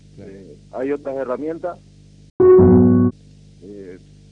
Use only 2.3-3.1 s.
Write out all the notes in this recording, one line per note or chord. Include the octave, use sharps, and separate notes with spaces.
F#4
G#2 F#3 B3